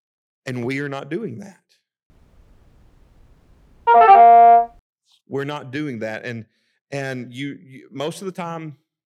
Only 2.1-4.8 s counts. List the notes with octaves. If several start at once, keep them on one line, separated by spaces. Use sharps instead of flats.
A#4
A#3
A4
G4
A#3